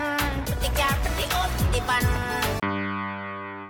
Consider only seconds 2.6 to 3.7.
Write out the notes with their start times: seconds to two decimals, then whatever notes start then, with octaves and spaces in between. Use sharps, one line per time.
2.62 G2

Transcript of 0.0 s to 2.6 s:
the van.